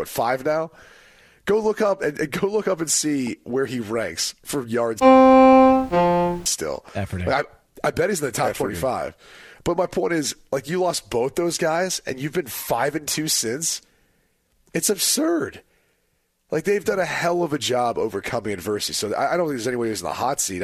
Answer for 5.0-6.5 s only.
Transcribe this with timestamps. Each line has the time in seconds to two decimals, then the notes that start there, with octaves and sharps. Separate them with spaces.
5.01 C4
5.92 F3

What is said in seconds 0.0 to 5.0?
What five now? Go look up and, and go look up and see where he ranks for yards